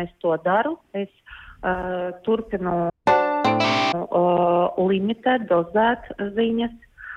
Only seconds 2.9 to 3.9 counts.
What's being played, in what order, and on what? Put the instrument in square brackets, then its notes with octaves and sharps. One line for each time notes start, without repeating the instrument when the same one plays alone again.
[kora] D4 [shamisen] F#4 C5 [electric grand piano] A5
[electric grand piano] A2 D7 [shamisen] C4 A4
[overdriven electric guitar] E4 G4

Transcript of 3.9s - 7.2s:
uh, limitēt, dozēt ziņas.